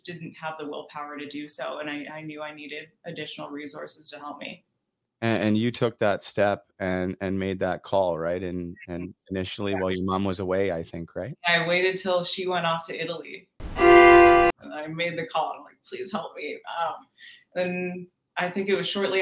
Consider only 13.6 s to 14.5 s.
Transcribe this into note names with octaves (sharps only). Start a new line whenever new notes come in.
F4 G4 B4